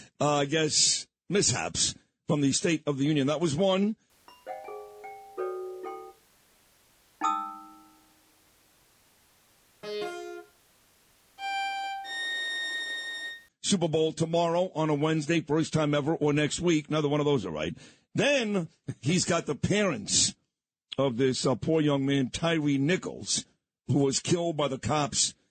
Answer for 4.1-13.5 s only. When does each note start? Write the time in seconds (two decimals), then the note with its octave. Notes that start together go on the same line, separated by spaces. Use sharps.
4.28 B5
4.47 C5 D#5 F#5 G5
4.64 G#4 G#5
5.04 G5
5.37 F#4 A4 B4 C#5 D5 G5
5.83 E4 A4 G5 C6
7.21 D#4 G5 A5 D#6 E6
9.83 G#3
10.01 F4
11.40 G5
12.07 A#6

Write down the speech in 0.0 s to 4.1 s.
uh, I guess, mishaps from the State of the Union. That was one.